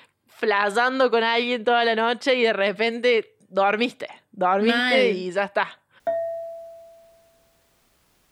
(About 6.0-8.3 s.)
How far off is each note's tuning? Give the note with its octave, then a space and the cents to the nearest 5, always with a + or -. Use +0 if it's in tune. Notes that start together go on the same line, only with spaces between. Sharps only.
E5 +20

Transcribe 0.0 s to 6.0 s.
flasheando con alguien toda la noche y de repente dormiste, dormiste Mal. y ya está.